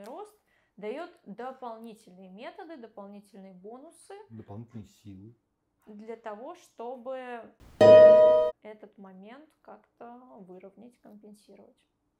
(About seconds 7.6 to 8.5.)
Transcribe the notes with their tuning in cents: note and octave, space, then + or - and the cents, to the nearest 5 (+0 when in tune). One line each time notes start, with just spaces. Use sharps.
B4 -25 D#5 +0